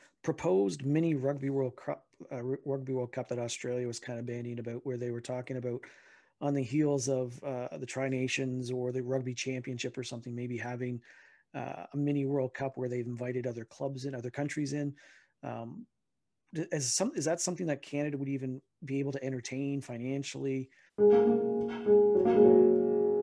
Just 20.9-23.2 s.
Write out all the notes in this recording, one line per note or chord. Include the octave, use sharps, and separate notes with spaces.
G#3
A#3
A#3
G#3
F#3
A#3
G#3
F#3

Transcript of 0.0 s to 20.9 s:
proposed mini Rugby World Cup, uh, Rugby World Cup that Australia was kind of bandying about, where they were talking about on the heels of uh, the Tri Nations or the Rugby Championship or something, maybe having uh, a mini World Cup where they've invited other clubs in, other countries in. Um, is some is that something that Canada would even be able to entertain financially?